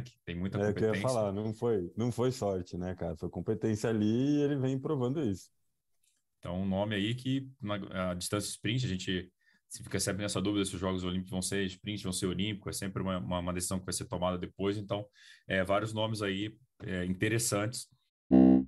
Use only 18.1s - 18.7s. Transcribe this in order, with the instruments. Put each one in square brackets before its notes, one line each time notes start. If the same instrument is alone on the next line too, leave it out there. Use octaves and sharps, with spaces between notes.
[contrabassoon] C2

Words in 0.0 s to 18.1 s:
Que tem muita competência. É eu ia falar, não foi, não foi sorte, né, cara? Foi competência ali e ele vem provando isso. Então, um nome aí que na distância sprint a gente se fica sempre nessa dúvida se os Jogos Olímpicos vão ser sprint, vão ser olímpico, é sempre uma, uma, decisão que vai ser tomada depois. Então, é, vários nomes aí é, interessantes